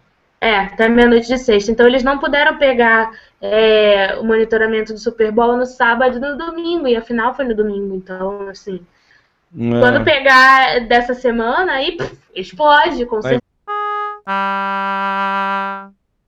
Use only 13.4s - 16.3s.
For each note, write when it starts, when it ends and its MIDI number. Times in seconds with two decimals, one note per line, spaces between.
13.69 14.13 68
14.29 15.87 55